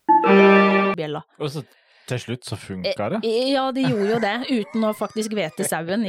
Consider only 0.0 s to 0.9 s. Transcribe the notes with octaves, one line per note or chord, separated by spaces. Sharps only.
D#4
G3 G4 A#4
D#5
D#5
G5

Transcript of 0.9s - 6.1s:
bjella. Og så til slutt så funka det. Eh, Ja, de gjorde jo det, uten å faktisk vete sauen.